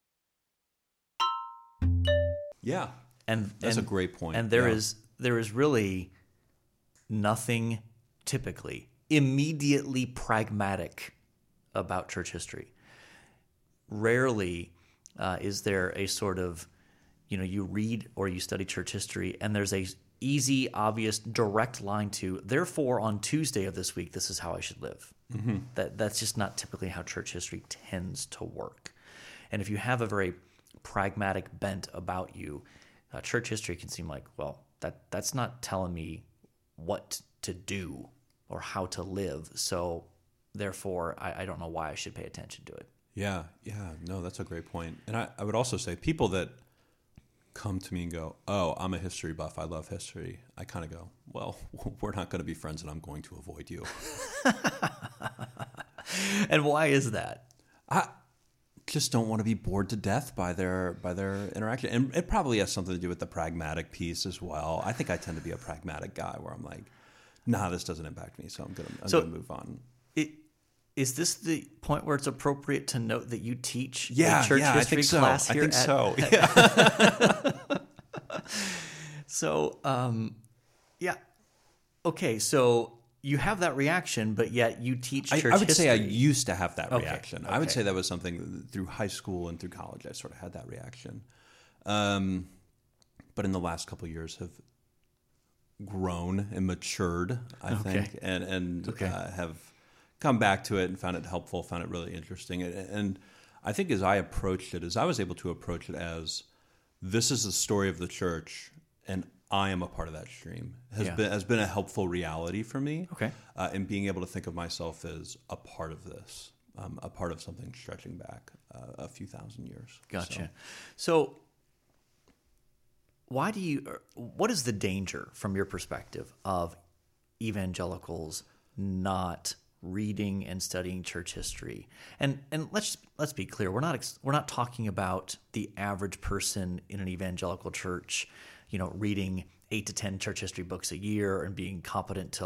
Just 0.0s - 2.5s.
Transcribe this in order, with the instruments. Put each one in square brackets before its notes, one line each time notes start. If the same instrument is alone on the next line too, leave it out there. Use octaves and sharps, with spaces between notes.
[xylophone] A#5 C6 E6
[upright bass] F2 C4
[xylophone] D5 F#7